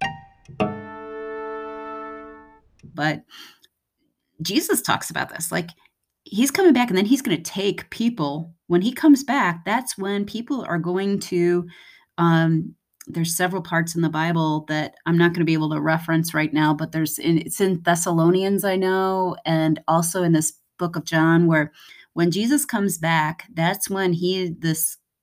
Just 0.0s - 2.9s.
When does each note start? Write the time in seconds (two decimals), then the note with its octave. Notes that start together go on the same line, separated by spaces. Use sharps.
0.02 G5 A#5
0.60 G#2 A3 D4 A4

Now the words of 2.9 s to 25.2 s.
But Jesus talks about this. Like, he's coming back and then he's going to take people when he comes back that's when people are going to um, there's several parts in the bible that i'm not going to be able to reference right now but there's in, it's in thessalonians i know and also in this book of john where when jesus comes back that's when he this